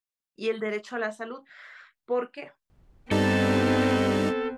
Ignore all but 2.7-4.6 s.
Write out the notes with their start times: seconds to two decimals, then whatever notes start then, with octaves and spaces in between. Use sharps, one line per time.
3.11 G2 G3 B3 C4 D#4 A4